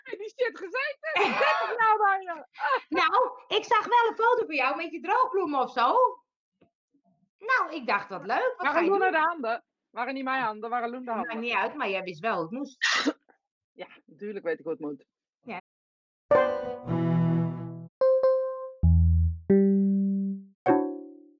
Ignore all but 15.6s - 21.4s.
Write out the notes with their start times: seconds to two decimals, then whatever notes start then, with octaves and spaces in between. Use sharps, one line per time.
16.31 B3 C5 D5
16.85 B2 E3
18.01 C5
18.23 C5
18.83 E2
19.50 G3
20.66 D4 E4 F#4 C5 C#5 F#5